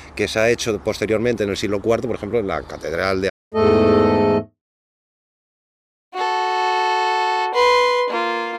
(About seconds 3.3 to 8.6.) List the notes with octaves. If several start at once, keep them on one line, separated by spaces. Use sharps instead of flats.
E2 G#2 A3 A4 D#5
F#4 A4
B4 C6
A#3 F4